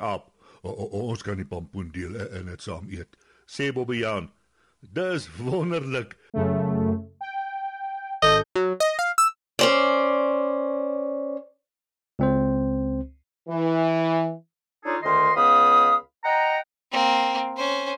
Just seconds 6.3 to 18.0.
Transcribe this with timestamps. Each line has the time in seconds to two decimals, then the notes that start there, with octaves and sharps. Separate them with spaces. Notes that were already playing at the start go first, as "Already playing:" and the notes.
6.34 F#2 C#3 A3
7.21 G5
8.22 G#1 A4 D#5 G6
8.55 F#3
8.80 D#5
8.99 F5
9.18 E6
9.59 C#4 C5 D5
12.19 C#2 C4 C5
13.48 E3
14.85 D4 D#4 F4 G#4 A4 C#5
15.03 D2 D#3 D#5 C6
15.36 C#2 B3 F5 B5 D#6
16.25 D#5 F#5 G5 A#5
16.92 A#3 C4
17.56 C#4 C5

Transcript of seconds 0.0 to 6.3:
Aap. O, o, ons kan die pampoen deel en en dit saam eet. Sê Bobbejaan. Dis wonderlik,